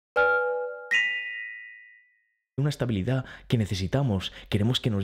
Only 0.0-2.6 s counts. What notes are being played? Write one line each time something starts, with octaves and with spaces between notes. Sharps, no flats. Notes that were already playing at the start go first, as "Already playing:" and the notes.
B4 D5 G#5 F6
A#6 B6 D#7 F7